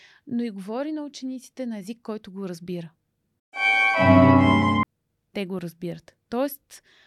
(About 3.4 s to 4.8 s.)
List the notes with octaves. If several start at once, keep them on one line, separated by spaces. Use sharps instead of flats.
G5 C#6
G2 C3 F#3 C#4 E5 B5
D2 C6